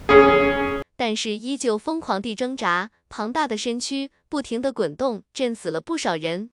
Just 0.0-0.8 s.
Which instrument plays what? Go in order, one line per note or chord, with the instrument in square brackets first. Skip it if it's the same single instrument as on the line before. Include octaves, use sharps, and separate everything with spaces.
[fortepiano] C#4 G#4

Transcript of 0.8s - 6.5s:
但是依旧疯狂地挣扎，庞大的身躯不停地滚动，震死了不少人。